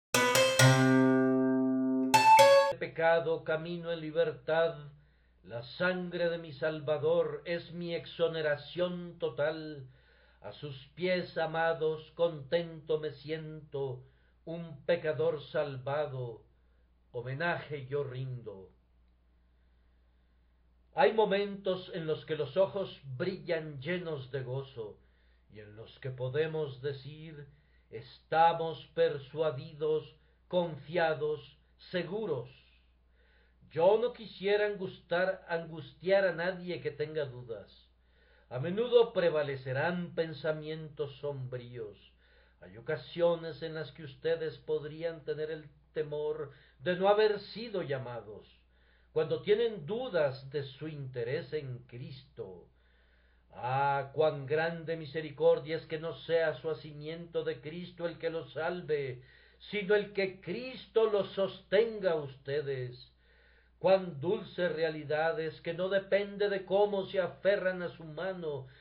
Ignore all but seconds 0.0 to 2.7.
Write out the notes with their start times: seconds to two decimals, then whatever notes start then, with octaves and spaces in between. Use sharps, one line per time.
0.14 B3
0.35 C5
0.59 C3
2.14 A5
2.39 C#5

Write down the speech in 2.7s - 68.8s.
pecado camino en libertad, la sangre de mi Salvador es mi exoneración total, a sus pies amados contento me siento, un pecador salvado, homenaje yo rindo. Hay momentos en los que los ojos brillan llenos de gozo, y en los que podemos decir estamos persuadidos confiados, seguros. Yo no quisiera angustar, angustiar a nadie que tenga dudas. A menudo prevalecerán pensamientos sombríos. Hay ocasiones en las que ustedes podrían tener el temor de no haber sido llamados, cuando tienen dudas de su interés en Cristo. Ah, cuán grande misericordia es que no sea su hacimiento de Cristo el que los salve, sino el que Cristo los sostenga a ustedes. Cuán dulce realidad es que no depende de cómo se aferran a su mano,